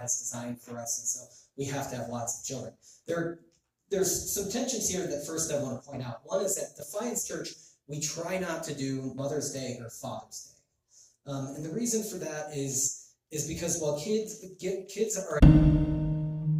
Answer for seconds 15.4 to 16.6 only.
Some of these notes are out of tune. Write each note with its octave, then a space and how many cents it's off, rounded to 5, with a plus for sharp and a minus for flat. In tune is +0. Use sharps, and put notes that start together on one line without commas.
D#3 -15 D4 +0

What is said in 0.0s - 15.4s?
has designed for us, and so we have to have lots of children. There, there's some tensions here that first I want to point out. One is that Defiance Church, we try not to do Mother's Day or Father's Day. Um, and the reason for that is, is because while kids, kids are